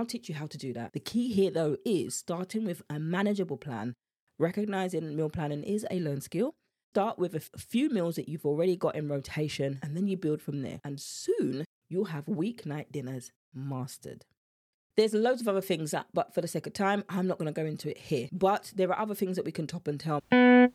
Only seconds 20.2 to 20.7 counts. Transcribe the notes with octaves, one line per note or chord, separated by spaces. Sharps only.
B3